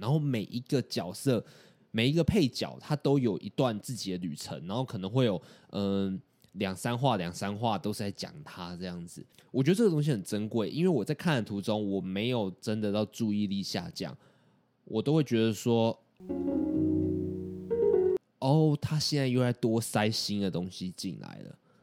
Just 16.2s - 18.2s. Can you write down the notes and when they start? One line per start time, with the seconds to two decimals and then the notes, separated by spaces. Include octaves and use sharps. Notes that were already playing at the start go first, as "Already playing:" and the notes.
Already playing: F#3
16.29 C#4 F4
16.47 C#4
16.51 C4 D#4
16.73 F#2 D#3 F#3
17.70 A#4
17.82 G#4
17.93 F#4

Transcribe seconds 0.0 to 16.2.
然后每一个角色，每一个配角，他都有一段自己的旅程，然后可能会有嗯、两三话两三话都是在讲他这样子。我觉得这个东西很珍贵，因为我在看的途中，我没有真的到注意力下降，我都会觉得说，